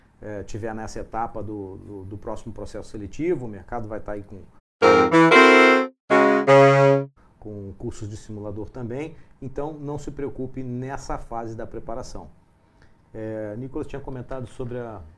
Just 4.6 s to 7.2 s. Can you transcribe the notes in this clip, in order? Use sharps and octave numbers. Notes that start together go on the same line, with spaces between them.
F2 G#2 F3 C4 A#4
E3
C4 E4 F#4 A4 A#4 C5
C#3 G#3 F#4
C#3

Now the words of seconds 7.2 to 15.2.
com cursos de simulador também. Então, não se preocupe nessa fase da preparação. É, Nicolas tinha comentado sobre a,